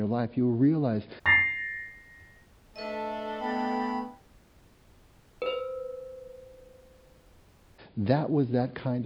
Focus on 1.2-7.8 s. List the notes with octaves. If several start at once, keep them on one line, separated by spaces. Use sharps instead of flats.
A6 A#6 C7 F7
A3 D4 A4 B4 D#5 E5
A3 B3 G5 B5
B4 C5